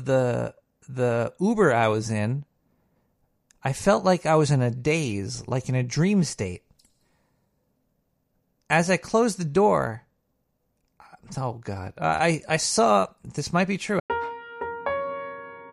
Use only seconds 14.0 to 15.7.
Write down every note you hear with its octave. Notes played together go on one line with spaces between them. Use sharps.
A#4
A#4
C#5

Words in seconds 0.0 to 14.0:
the the Uber I was in, I felt like I was in a daze, like in a dream state. As I closed the door, oh god, I I saw this might be true.